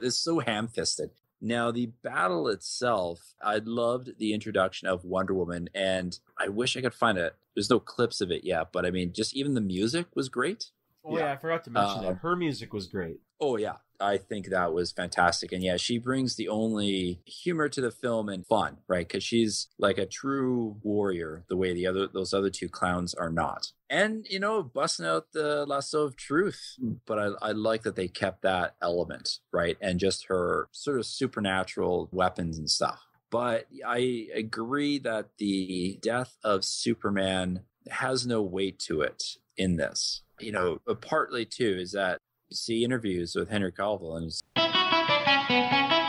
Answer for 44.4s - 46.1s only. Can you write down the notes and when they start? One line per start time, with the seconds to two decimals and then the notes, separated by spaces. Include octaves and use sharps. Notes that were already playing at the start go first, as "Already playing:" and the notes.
44.58 E4
44.75 F#4
44.92 E4
45.09 D4
45.27 C#4
45.50 B3
45.72 C#4
45.91 E4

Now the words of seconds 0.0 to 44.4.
it's so ham fisted. Now, the battle itself, I loved the introduction of Wonder Woman, and I wish I could find it. There's no clips of it yet, but I mean, just even the music was great. Oh yeah, I forgot to mention Um, that her music was great. Oh yeah, I think that was fantastic, and yeah, she brings the only humor to the film and fun, right? Because she's like a true warrior, the way the other those other two clowns are not. And you know, busting out the lasso of truth. But I, I like that they kept that element, right? And just her sort of supernatural weapons and stuff. But I agree that the death of Superman has no weight to it in this. You know, uh, partly too is that you see interviews with Henry Cavill, and it's